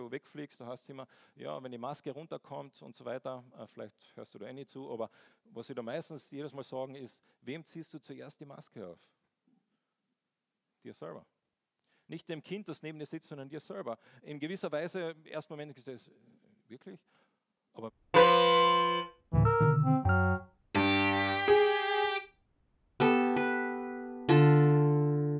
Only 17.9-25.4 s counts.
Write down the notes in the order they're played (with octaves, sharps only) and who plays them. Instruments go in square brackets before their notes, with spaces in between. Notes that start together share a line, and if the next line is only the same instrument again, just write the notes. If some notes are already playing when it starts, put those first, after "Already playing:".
[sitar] F3 B4
[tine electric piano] D2 A2 C#3 [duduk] E3
[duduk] A#4 [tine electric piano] E6
[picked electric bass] B2 D3 D#3
[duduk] C4
[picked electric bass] F#2 [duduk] F#3 [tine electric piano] G5 F6
[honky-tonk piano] G2 [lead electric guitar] G4
[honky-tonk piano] G#4
[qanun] B3 G4 A4
B4
D3 F4 A4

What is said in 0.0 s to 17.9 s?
du wegfliegst, du hast immer, ja, wenn die Maske runterkommt und so weiter, äh, vielleicht hörst du da eh nicht zu, aber was sie da meistens jedes Mal sagen ist, wem ziehst du zuerst die Maske auf? Dir selber. Nicht dem Kind, das neben dir sitzt, sondern dir selber. In gewisser Weise, im ersten Moment ist das wirklich, aber